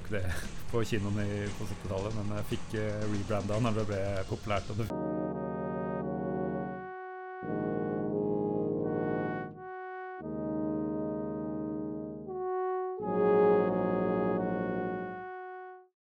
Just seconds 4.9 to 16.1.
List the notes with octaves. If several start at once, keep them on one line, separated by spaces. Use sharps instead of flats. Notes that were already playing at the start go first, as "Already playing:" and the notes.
Already playing: D#2 C#3 F#3 D#4
D#4
F#4
A#1 G#2 D#3 G#3
G#4
F#4
F#4
D#2 C#3 G#3 D#4
F#4
A#1 G#2 F#3 G#4
G#4
F#4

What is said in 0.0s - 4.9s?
ikke det på kinoen i, på 70-tallet, men jeg fikk uh, rebranda når det ble populært og du